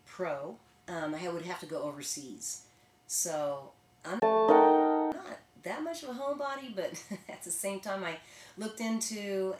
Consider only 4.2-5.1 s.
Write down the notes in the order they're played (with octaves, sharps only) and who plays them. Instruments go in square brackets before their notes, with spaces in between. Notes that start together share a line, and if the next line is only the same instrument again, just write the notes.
[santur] A3 A5
D#4 A#4 F#5 G5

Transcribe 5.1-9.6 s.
not that much of a homebody, but at the same time, I looked into